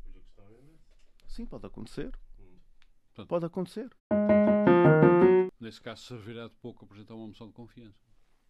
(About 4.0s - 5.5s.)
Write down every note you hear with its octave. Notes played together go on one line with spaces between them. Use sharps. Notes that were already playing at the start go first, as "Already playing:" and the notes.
G#3
G#3
G#3
F3
D#3
F3
F#3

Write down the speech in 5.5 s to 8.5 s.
Nesse caso, servirá de pouco apresentar uma moção de confiança.